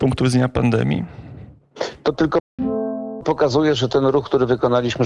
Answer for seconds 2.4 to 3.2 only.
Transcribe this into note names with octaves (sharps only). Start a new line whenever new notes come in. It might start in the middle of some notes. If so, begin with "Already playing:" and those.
A3 C4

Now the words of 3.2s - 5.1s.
pokazuje, że ten ruch, który wykonaliśmy